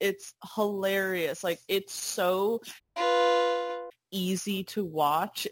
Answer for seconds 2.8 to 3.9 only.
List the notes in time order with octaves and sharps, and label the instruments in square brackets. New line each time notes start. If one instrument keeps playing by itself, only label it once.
[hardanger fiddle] F4 B4